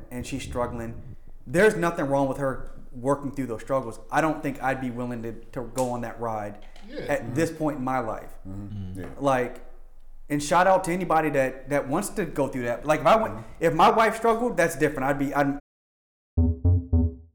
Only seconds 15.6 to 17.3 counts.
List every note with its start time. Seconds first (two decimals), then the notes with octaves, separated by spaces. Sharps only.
16.37 E2
16.64 F2
16.93 E2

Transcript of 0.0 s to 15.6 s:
and she's struggling, there's nothing wrong with her working through those struggles. I don't think I'd be willing to, to go on that ride Yeah. at this point in my life. Mm-hmm. Mm-hmm. Yeah. Like and shout out to anybody that that wants to go through that. Like if I went, mm-hmm. if my wife struggled, that's different. I'd be, I'm,